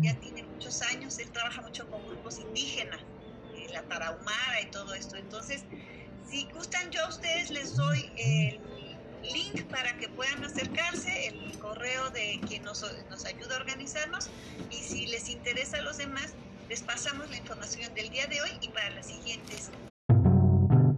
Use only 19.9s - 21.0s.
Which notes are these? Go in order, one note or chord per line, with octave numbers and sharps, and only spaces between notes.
G#2 B2
F#2 C3 F#3 G3
G2 B2 D3